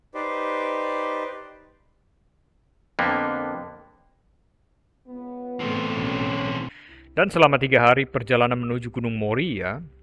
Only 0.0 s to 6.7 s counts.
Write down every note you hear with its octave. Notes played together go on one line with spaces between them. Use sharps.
D#4 G4 B4 C5 D5
F2 D3 A#3 B3
C#2 B3
A2 E3 C4
B1 C#4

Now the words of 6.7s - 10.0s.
Dan selama tiga hari perjalanan menuju Gunung Moria,